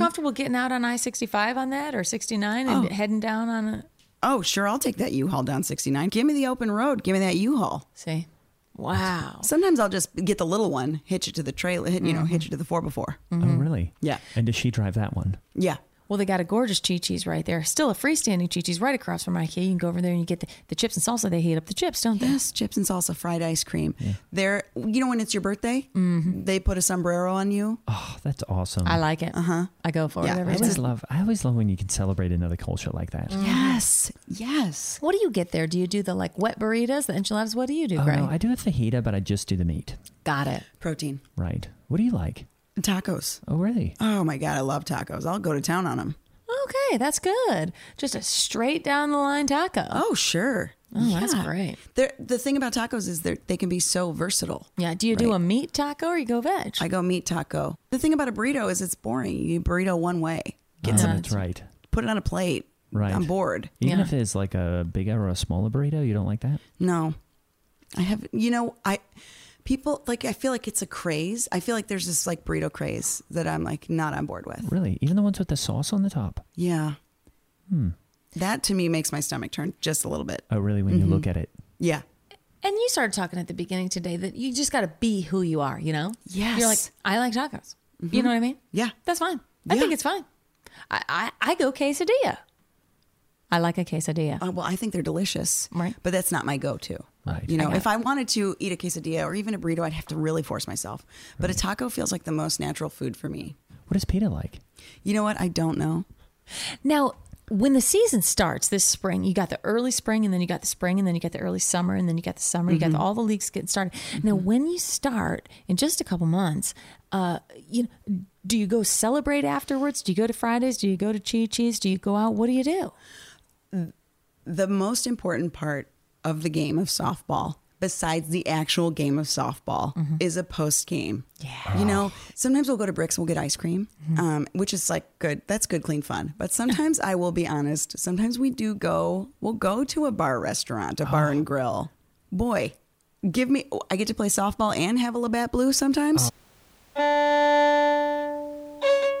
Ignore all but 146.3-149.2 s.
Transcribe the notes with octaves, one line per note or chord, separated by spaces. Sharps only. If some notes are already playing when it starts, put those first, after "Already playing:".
D4
C#5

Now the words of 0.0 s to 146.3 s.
comfortable getting out on I-65 on that or 69 and oh. heading down on a... Oh, sure. I'll take that U-Haul down 69. Give me the open road. Give me that U-Haul. See? Wow. Sometimes I'll just get the little one, hitch it to the trailer, hit, you know, mm-hmm. hitch it to the four before. oh, really? Yeah. And does she drive that one? Yeah. Well, they got a gorgeous Chi-Chi's right there. Still a freestanding Chi-Chi's right across from IKEA. You can go over there and you get the, the chips and salsa. They heat up the chips, don't they? Yes, chips and salsa, fried ice cream. There, you know, when it's your birthday, they put a sombrero on you. Oh, that's awesome. I like it. Uh-huh. I go for Yeah, it every I time. always love. I always love when you can celebrate another culture like that. Yes, yes. What do you get there? Do you do the like wet burritos, the enchiladas? What do you do, Oh, Greg? no, I do a fajita, but I just do the meat. got it. Protein. Right. What do you like? Tacos. Oh, really? Oh my God, I love tacos. I'll go to town on them. Okay, that's good. Just a straight down the line taco. Oh, sure. Oh, that's great. They're, the thing about tacos is they they can be so versatile. Yeah. Do you do a meat taco or you go veg? I go meat taco. The thing about a burrito is it's boring. You burrito one way. Get Oh, some, that's right. put it on a plate. Right. I'm bored. Even Yeah. if it's like a bigger or a smaller burrito, you don't like that? No, I have. You know, I people like. I feel like it's a craze. I feel like there's this like burrito craze that I'm like not on board with. Really? Even the ones with the sauce on the top? Yeah. Hmm. That to me makes my stomach turn just a little bit. Oh, really? When you look Mm-hmm. at it? Yeah. and you started talking at the beginning today that you just got to be who you are, you know? Yes. You're like, I like tacos. You know what I mean? Yeah. That's fine. I Yeah. think it's fine. I, I, I go quesadilla. I like a quesadilla. Uh, well, I think they're delicious. Right. But that's not my go-to. Right. You know, I got if I wanted to eat a quesadilla or even a burrito, I'd have to really force myself. But a taco feels like the most natural food for me. What is pita like? You know what? I don't know. Now, when the season starts this spring, you got the early spring, and then you got the spring, and then you got the early summer, and then you got the summer. You got the, all the leagues getting started. Now, when you start in just a couple months, uh, you know, do you go celebrate afterwards? Do you go to Fridays? Do you go to Chi Chi's? Do you go out? What do you do? The most important part of the game of softball, besides the actual game of softball, is a post game. Yeah. You know, sometimes we'll go to Bricks, and we'll get ice cream, um, which is like good. That's good, clean fun. But sometimes I will be honest, sometimes we do go, we'll go to a bar restaurant, a bar and grill. Boy, give me, I get to play softball and have a Labatt Blue sometimes.